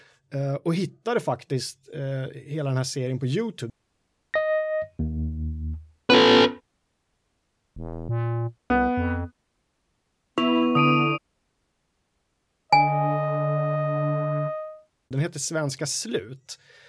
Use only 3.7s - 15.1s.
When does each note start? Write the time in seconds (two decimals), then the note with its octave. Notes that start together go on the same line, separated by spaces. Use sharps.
4.34 D#5 A#6
4.99 D#2
6.10 B3 C#4 F4 A4 B4
7.76 E1
8.09 A#2
8.70 C2 B3
8.97 F2
10.38 E3 B3 E4 C#6 F7
10.75 D3 D#6 D7 D#7
12.72 D3 D#5 G#5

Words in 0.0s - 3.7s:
Uh, och hittade faktiskt uh, hela den här serien på YouTube.